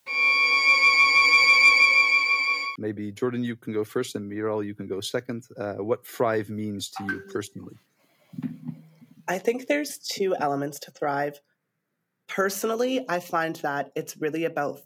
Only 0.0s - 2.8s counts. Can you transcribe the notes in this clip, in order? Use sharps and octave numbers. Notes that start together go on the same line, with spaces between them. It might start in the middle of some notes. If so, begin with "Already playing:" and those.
C#6 D7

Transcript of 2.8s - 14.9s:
Maybe Jordan, you can go first, and Miral, you can go second. Uh, what thrive means to you personally? I think there's two elements to thrive. Personally, I find that it's really about